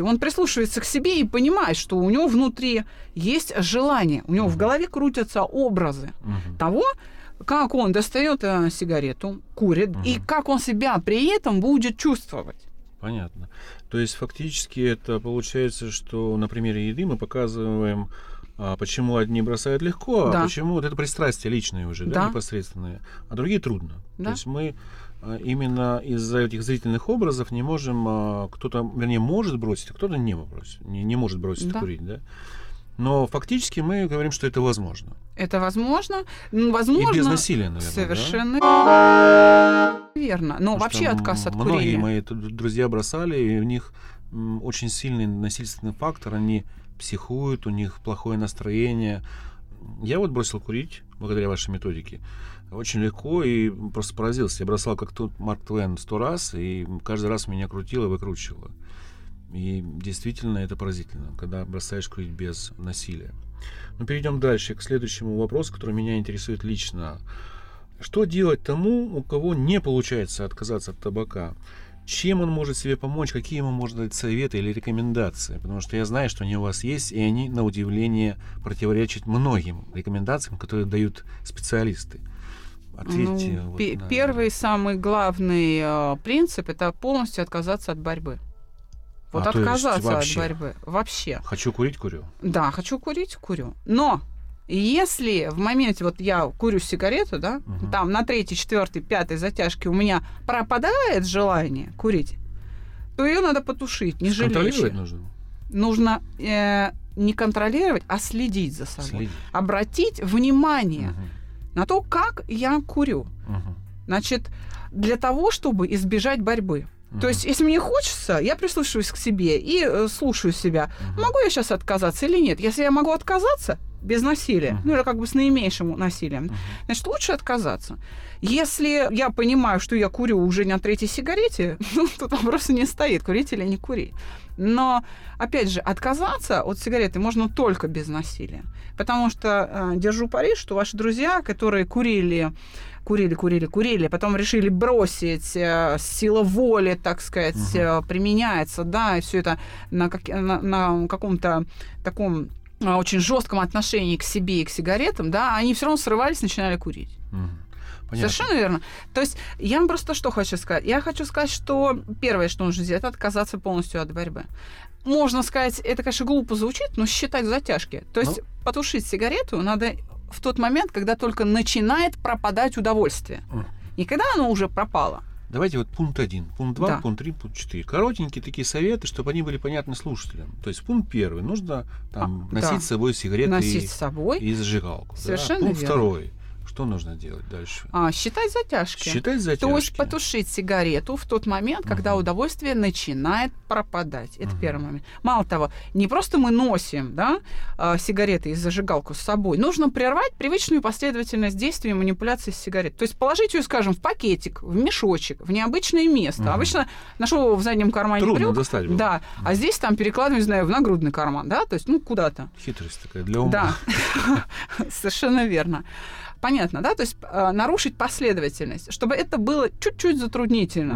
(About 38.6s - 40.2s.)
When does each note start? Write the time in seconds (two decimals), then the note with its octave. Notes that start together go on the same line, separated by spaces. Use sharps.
38.61 C#4 D4 F#4 C6 D6
38.85 G#3 D#4 G#4 A#4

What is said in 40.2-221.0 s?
верно. Но Потому вообще отказ от многие курения. мои тут друзья бросали, и у них очень сильный насильственный фактор. Они психуют, у них плохое настроение. Я вот бросил курить благодаря вашей методике. Очень легко и просто поразился. Я бросал как тут Марк Твен сто раз, и каждый раз меня крутило и выкручивало. И действительно это поразительно, когда бросаешь курить без насилия. Но перейдем дальше к следующему вопросу, который меня интересует лично. Что делать тому, у кого не получается отказаться от табака? Чем он может себе помочь? Какие ему можно дать советы или рекомендации? Потому что я знаю, что они у вас есть, и они, на удивление, противоречат многим рекомендациям, которые дают специалисты. Ответьте. Ну, вот на- Первый самый главный э, принцип это полностью отказаться от борьбы. Вот А, отказаться вообще? от борьбы. Вообще. Хочу курить, курю. Да, хочу курить, курю. Но если в моменте, вот я курю сигарету, да, Мгм. там на третьей, четвертой, пятой затяжке у меня пропадает желание курить, то ее надо потушить, не Контролировать жалеючи. нужно. Нужно э, не контролировать, а следить за собой. Следить. Обратить внимание Мгм. На то, как я курю. Мгм. Значит, для того, чтобы избежать борьбы. Мгм. То есть, если мне хочется, я прислушиваюсь к себе и э, слушаю себя. Мгм. Могу я сейчас отказаться или нет? Если я могу отказаться без насилия, ну или как бы с наименьшим насилием, значит, лучше отказаться. Если я понимаю, что я курю уже на третьей сигарете, ну, тут вопроса не стоит, курить или не курить. Но, опять же, отказаться от сигареты можно только без насилия. Потому что э, держу пари, что ваши друзья, которые курили, курили, курили, курили, потом решили бросить, э, сила воли, так сказать, э, применяется, да, и все это на, как- на- на каком-то таком очень жестком отношении к себе и к сигаретам, да, они все равно срывались, начинали курить. Понятно. Совершенно верно. То есть я вам просто что хочу сказать? Я хочу сказать, что первое, что нужно сделать, это отказаться полностью от борьбы. Можно сказать, это, конечно, глупо звучит, но считать затяжки. То есть потушить сигарету надо в тот момент, когда только начинает пропадать удовольствие. Не когда оно уже пропало. Давайте вот пункт один, пункт два, Да. пункт три, пункт четыре. Коротенькие такие советы, чтобы они были понятны слушателям. То есть пункт первый. Нужно там, А, носить да. с собой сигареты Носить и, с собой. и зажигалку. да. Совершенно Пункт верно. второй. Что нужно делать дальше? А, считать затяжки. Считать затяжки. То есть потушить сигарету в тот момент, когда Мгм. удовольствие начинает пропадать. Это Мгм. первый момент. Мало того, не просто мы носим да, а, сигареты и зажигалку с собой, нужно прервать привычную последовательность действий и манипуляций с сигаретой. То есть положить ее, скажем, в пакетик, в мешочек, в необычное место. Мгм. Обычно ношу в заднем кармане Трудно брюк. достать было. Да, а здесь там перекладываю, не знаю, в нагрудный карман, да, то есть, ну, куда-то. Хитрость такая для ума. Да, совершенно верно. Понятно, да? То есть э, нарушить последовательность, чтобы это было чуть-чуть затруднительно.